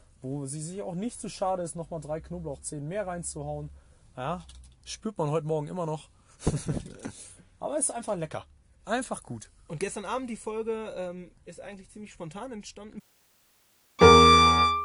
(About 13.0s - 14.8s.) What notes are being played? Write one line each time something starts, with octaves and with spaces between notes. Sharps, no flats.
E2 A#4 D6